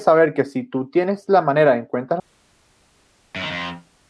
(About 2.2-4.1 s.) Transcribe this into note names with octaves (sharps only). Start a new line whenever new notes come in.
F#2
D#3
F2